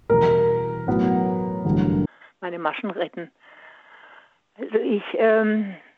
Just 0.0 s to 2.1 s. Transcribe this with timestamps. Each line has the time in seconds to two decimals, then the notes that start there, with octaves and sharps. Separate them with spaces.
0.09 E2 B2 G3 A#4
0.87 A2 F#3 B3
1.65 A1 G2 D3 F#3